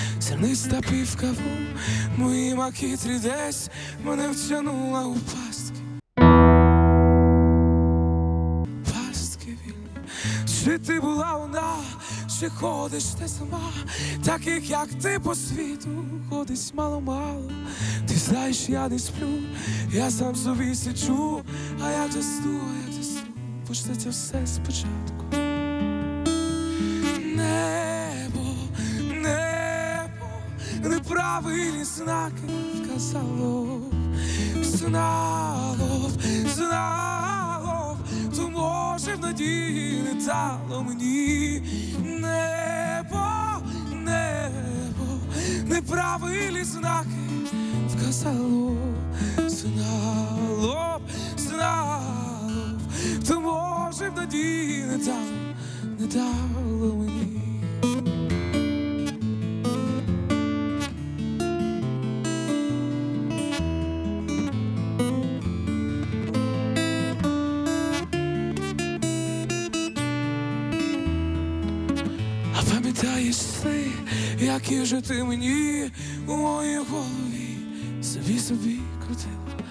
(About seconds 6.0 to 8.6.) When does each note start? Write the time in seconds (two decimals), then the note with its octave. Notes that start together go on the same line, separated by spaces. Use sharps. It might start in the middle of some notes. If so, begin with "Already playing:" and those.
6.17 E2 B3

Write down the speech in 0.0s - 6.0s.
Зерниста півкаву, мої макітрі десь мене втягнула у пастки,